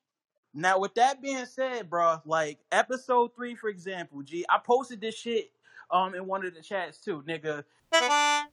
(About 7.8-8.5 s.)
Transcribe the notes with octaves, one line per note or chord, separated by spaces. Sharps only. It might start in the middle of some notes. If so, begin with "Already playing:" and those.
E4
B3
D4